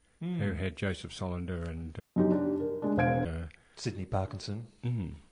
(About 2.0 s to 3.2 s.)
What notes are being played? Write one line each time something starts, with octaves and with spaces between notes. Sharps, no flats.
F#2 D#4 G4
D4 G4
A#4
G#3 D4
E1 C5 F5 G#6 D7